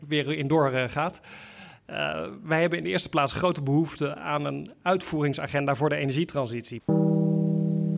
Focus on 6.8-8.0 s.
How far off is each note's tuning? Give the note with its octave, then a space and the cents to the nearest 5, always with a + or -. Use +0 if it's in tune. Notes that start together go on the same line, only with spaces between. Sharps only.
E3 -45 G3 +0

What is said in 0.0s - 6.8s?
weer in door uh, gaat. Wij hebben in de eerste plaats grote behoefte aan een uitvoeringsagenda voor de energietransitie.